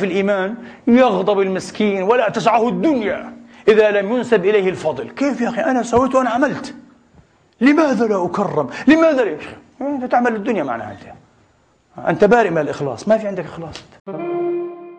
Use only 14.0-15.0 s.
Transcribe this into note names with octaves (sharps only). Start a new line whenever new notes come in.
G3
D#3
F4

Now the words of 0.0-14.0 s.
الإيمان يغضب المسكين ولا تسعه الدنيا إذا لم ينسب إليه الفضل. كيف يا أخي؟ أنا سويت وأنا عملت. لماذا لا أكرم؟ لماذا لا أنت تعمل الدنيا معنا أنت أنت بارئ من الإخلاص. ما في عندك إخلاص.